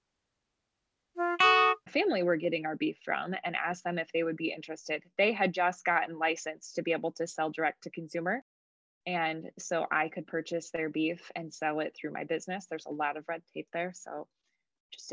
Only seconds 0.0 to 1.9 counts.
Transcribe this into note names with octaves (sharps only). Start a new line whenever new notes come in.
F4
F#4 A4 D#6